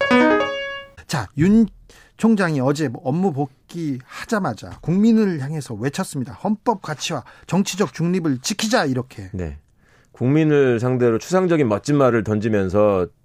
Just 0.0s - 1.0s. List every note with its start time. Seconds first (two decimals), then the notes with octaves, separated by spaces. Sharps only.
0.01 C#5
0.11 B3
0.20 D#4
0.30 G#4
0.40 C#5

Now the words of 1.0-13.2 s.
자, 윤 총장이 어제 업무 복귀하자마자 국민을 향해서 외쳤습니다. 헌법 가치와 정치적 중립을 지키자 이렇게. 네. 국민을 상대로 추상적인 멋진 말을 던지면서